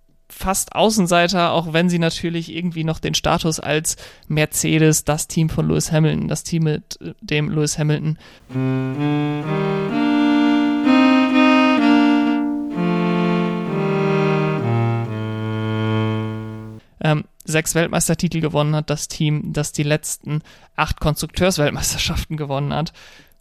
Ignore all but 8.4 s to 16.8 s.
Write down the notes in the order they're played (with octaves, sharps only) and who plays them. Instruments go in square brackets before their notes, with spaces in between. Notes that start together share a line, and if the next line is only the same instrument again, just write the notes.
[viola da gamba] C3
D3
D#3 G3
A#3 D4
C4 D#4
C4 D#4
A#3 D4
F3 A3
D#3 G3
A#2
A2